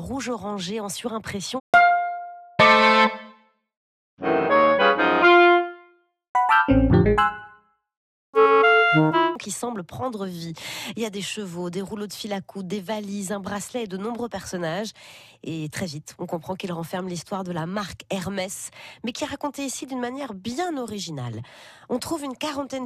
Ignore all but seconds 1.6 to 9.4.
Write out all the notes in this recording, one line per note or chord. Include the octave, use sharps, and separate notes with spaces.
F5
A3 C5 D#5 A5 D6
F#2 A2 C3 D#3 E3
D#2 G#2 G#3 C#5
G3 C#4 F4 G#4 B4 C#5
F#2 F3 G#3 D#4
F4
F#5 B5
A5 B5 D6 E6 F6 G6
A1 C4 C#4
F2 A2 D3 F3 G4
A1 G#3
G#5 C6 E6 F#6
C#4 A4
A4
F5
D#3
E4 F4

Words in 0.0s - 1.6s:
rouge orangé, en surimpression